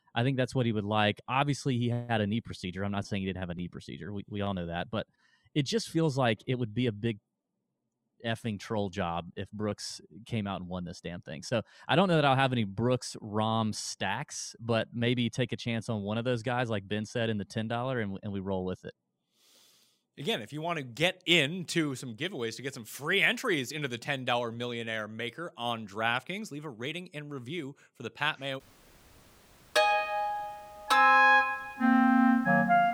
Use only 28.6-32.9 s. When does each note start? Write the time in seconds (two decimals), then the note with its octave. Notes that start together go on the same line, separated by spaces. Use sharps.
29.76 D#5 G#5
30.90 C4 G#5 E6
31.80 A#3 C4
32.44 D#3 F#3 A#3 G#5
32.69 F5